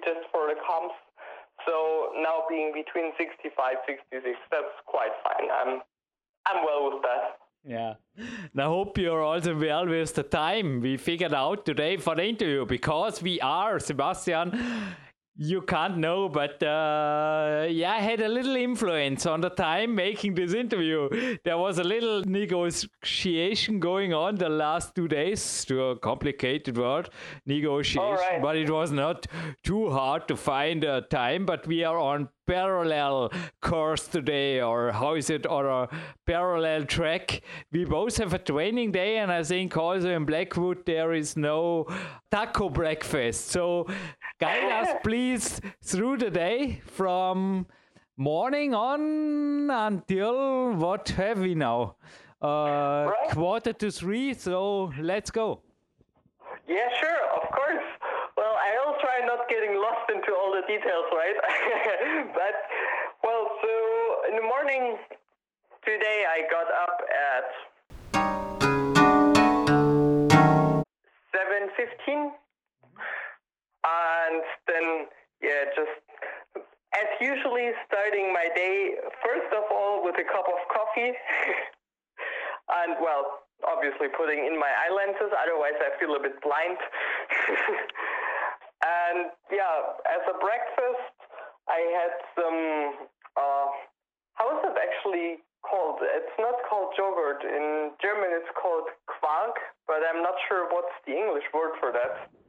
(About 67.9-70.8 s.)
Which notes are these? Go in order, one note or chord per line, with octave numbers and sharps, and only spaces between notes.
G3 D#4 C#5
C#3 G#4 B4
G#3 D4 F#4 B4 D5
A3 F#4 B4 D#5 G#5 A5
D3
D#3 F#3 A3 C#4